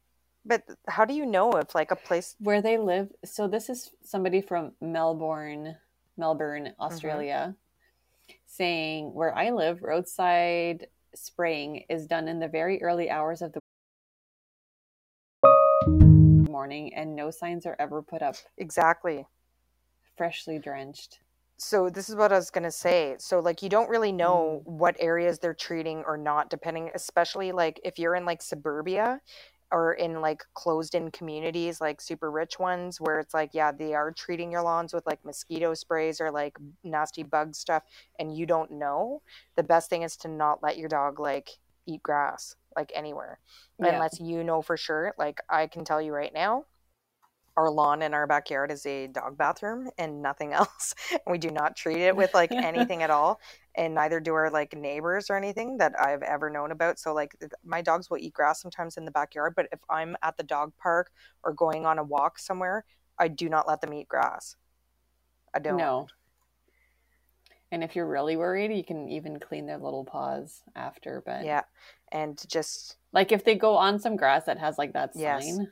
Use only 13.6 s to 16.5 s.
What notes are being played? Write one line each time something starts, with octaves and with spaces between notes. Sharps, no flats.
C#5 D#5 D#6
E2 D#4
G#2 D#3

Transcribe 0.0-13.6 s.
But how do you know if like a place? Where they live. So this is somebody from Melbourne, Melbourne, Mm-hmm. Australia, saying where I live, roadside spraying is done in the very early hours of the